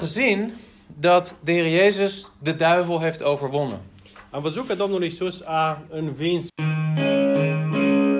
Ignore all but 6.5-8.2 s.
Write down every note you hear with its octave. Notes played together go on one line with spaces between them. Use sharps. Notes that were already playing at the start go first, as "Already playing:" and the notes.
D#3
G#3 C#4
D#3
G#3 C#4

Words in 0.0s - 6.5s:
gezien dat de Heer Jezus de duivel heeft overwonnen. Am văzut că Domnul Isus a învins